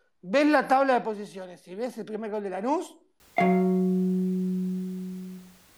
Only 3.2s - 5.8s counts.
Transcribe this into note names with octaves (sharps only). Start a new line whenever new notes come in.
F#3 F5